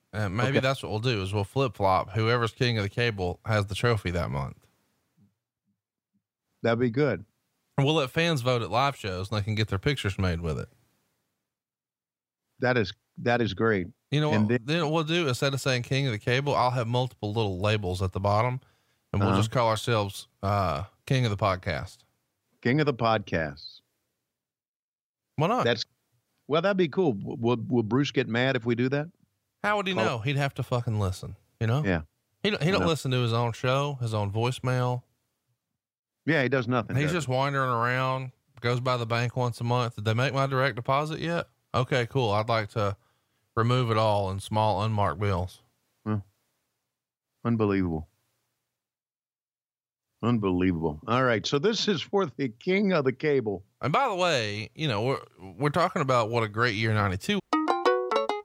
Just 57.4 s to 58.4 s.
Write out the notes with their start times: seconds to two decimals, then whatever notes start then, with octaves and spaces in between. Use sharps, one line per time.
57.53 D#4
57.68 F4 G5
57.85 F#4 B4
58.11 A3 C#5
58.29 G#4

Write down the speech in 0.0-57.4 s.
And maybe Okay. that's what we'll do is we'll flip flop. Whoever's King of the Cable has the trophy that month. That'd be good. And we'll let fans vote at live shows and they can get their pictures made with it. That is that is great. You know what? Then, then- what we'll do instead of saying King of the Cable, I'll have multiple little labels at the bottom, and we'll Uh-huh. just call ourselves uh, King of the Podcast. King of the podcasts. Why not? That's well, that'd be cool. Will will Bruce get mad if we do that? How would he call- know? He'd have to fucking listen. You know? Yeah. He don't, he don't listen to his own show, his own voicemail. Yeah, he does nothing. He's does just wandering around. Goes by the bank once a month. Did they make my direct deposit yet? Okay, cool. I'd like to remove it all in small unmarked bills. he? unbelievable. Unbelievable. All right, so this is for the king of the cable. And by the way, you know, we're, we're talking about what a great year 92